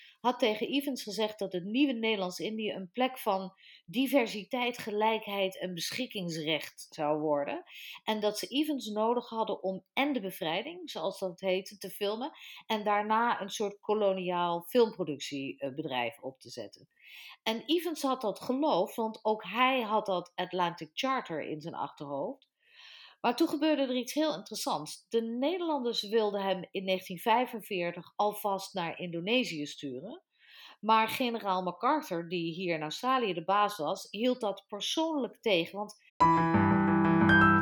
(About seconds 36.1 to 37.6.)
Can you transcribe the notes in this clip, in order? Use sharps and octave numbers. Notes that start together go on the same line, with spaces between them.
E3 B5
E3
G2
G2
E3
E3
G2
G6
E6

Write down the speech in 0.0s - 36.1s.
had tegen Evans gezegd dat het nieuwe Nederlands-Indië een plek van diversiteit, gelijkheid en beschikkingsrecht zou worden. En dat ze Evans nodig hadden om en de bevrijding, zoals dat heette, te filmen, en daarna een soort koloniaal filmproductiebedrijf op te zetten. En Evans had dat geloofd, want ook hij had dat Atlantic Charter in zijn achterhoofd. Maar toen gebeurde er iets heel interessants. De Nederlanders wilden hem in 1945 alvast naar Indonesië sturen. Maar generaal MacArthur, die hier in Australië de baas was, hield dat persoonlijk tegen, want